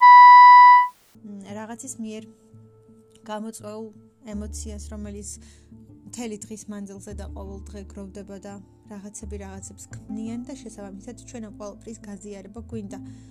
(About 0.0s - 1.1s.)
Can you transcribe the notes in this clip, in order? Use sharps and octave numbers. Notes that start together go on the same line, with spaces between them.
B5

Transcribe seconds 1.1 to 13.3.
რაღაცის მიერ გამოწვეულ ემოციას, რომელიც მთელი დღის მანძილზე და ყოველ დღე გროვდება და რაღაცები რაღაცებს ქმნიან და შესაბამისად ჩვენ ამ ყოველფრის გაზიარება გვინდა.